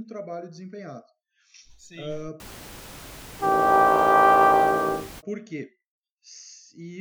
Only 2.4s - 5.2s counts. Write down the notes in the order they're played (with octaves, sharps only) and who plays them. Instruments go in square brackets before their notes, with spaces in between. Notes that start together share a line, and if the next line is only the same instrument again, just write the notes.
[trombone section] A1 D#3 G4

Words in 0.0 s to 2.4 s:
no trabalho desempenhado. Sim. Uh,